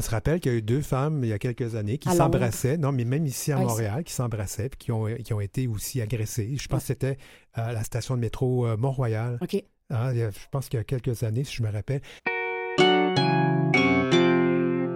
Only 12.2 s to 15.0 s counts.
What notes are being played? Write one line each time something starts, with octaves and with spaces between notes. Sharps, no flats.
F#4 A#4
F#3 D4 A4 F#5
C#3 E3 G#5
F#2 C3 C#4 F#5 C#6
F3 C4 D6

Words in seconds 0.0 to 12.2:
on se rappelle qu'il y a eu deux femmes il y a quelques années qui s'embrassaient, non, mais même ici à Montréal, qui s'embrassaient puis qui ont, qui ont été aussi agressées. Je pense que c'était à la station de métro euh, Mont-Royal. OK. Ah, je pense qu'il y a quelques années, si je me rappelle.